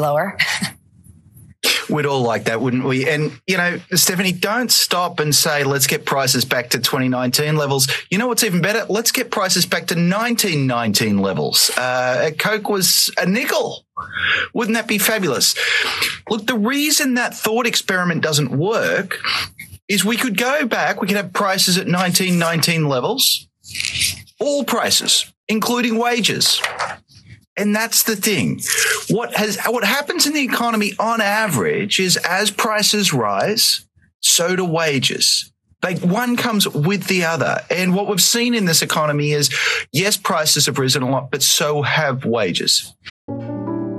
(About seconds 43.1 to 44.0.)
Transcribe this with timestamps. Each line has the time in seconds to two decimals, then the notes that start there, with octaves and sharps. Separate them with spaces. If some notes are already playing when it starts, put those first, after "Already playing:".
43.28 A#2 C#4
43.48 D4
43.55 G3
43.67 E4
43.81 G3